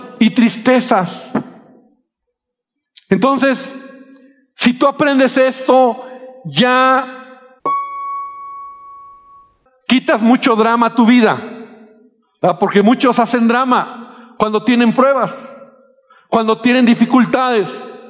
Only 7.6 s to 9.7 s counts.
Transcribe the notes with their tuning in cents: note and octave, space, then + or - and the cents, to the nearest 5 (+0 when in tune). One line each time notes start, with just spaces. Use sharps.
C#6 +15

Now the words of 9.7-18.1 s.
quitas mucho drama a tu vida. Porque muchos hacen drama cuando tienen pruebas, cuando tienen dificultades.